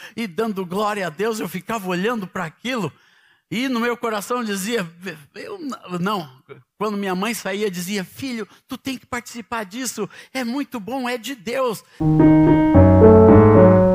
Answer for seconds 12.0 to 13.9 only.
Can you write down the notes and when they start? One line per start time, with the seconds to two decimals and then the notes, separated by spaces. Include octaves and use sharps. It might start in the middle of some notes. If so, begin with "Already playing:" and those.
Already playing: D#3
12.19 D#4
12.47 D#4
12.74 F#2
13.01 A3
13.28 G#2
13.55 F#3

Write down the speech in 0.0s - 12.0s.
e dando glória a Deus. Eu ficava olhando para aquilo e no meu coração dizia, eu não. Quando minha mãe saía, dizia, filho, tu tem que participar disso, é muito bom, é de Deus.